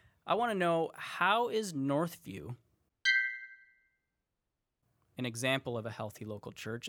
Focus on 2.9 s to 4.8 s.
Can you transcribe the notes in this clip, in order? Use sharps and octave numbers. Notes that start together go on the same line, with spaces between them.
G6 B6 C7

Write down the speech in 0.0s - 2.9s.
I want to know how is Northview